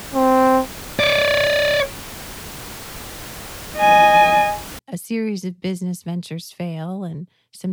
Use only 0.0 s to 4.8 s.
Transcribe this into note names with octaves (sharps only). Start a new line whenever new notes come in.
C4
C#5 D5
D#5 G#5